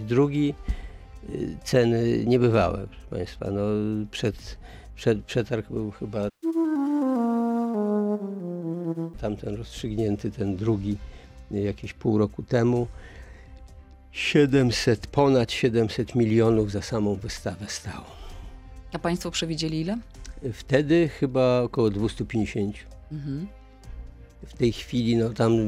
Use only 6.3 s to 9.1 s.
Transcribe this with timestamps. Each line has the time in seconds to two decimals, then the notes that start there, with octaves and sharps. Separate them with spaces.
6.43 E4
6.54 E4
6.65 D#4
6.76 C#4
6.87 D4
7.02 C4
7.16 A#3
7.74 G#3
8.18 G3
8.40 F3
8.63 E3
8.74 F3
8.85 E3
8.96 E3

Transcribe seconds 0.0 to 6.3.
Drugi ceny niebywałe, proszę Państwa. No, przed, przed, przetarg był chyba